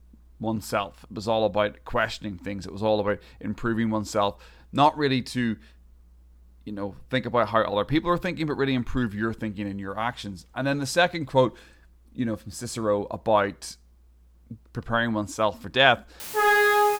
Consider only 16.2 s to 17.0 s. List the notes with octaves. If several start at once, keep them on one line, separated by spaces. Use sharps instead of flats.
G#4